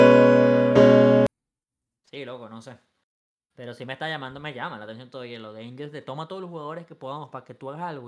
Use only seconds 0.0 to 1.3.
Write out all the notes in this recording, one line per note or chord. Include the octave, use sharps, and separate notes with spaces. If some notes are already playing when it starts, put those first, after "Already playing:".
Already playing: B2 G#3 C#4 B4
B2 G#3 C#4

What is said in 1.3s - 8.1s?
Sí, loco, no sé. Pero si me está llamando, me llama la atención todavía. Lo de Angels, de toma todos los jugadores que podamos para que tú hagas algo